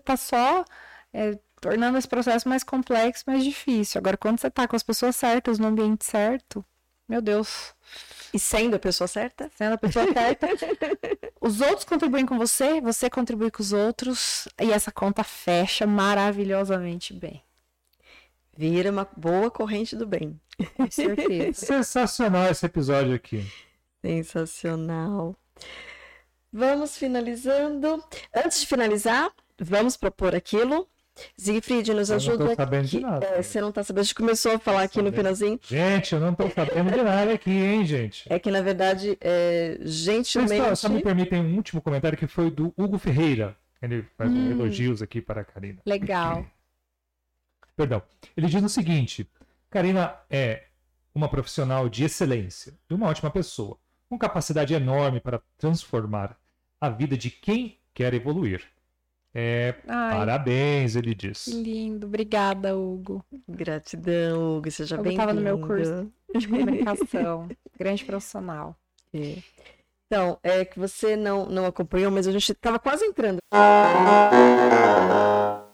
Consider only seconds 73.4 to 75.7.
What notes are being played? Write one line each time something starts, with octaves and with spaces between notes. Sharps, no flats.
G#3
F3
F#3
G#3
B2
B2
A#2
G#2
F#2
G#2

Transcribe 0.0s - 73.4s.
está só é, tornando esse processo mais complexo, mais difícil. Agora, quando você tá com as pessoas certas, no ambiente certo, meu Deus. E sendo a pessoa certa? Sendo a pessoa certa. os outros contribuem com você, você contribui com os outros, e essa conta fecha maravilhosamente bem. Vira uma boa corrente do bem. Com certeza. Sensacional esse episódio aqui. Sensacional. Vamos finalizando. Antes de finalizar, vamos propor aquilo Siegfried, nos eu ajuda. Não tô sabendo de nada. É, você não tá sabendo. A gente começou a falar aqui sabendo. no finalzinho. Gente, eu não tô sabendo de nada aqui, hein, gente? É que, na verdade, é, gentilmente. Mas só, só me permitem um último comentário que foi do Hugo Ferreira. Ele faz hum. elogios aqui para a Karina. Legal. Perdão. Ele diz o seguinte: Karina é uma profissional de excelência, de uma ótima pessoa. com capacidade enorme para transformar a vida de quem quer evoluir. É, Ai. parabéns, ele diz. Que lindo. Obrigada, Hugo. Gratidão, Hugo. Seja bem-vindo. tava no meu curso. De comunicação. Grande profissional. É. Então, é que você não, não acompanhou, mas a gente estava quase entrando